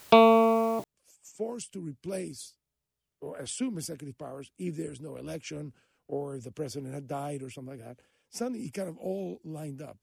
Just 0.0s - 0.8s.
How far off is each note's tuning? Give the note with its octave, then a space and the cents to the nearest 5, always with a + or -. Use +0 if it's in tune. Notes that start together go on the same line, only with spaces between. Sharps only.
A3 +45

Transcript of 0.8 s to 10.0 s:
forced to replace or assume executive powers if there's no election or if the president had died or something like that. Suddenly, it kind of all lined up.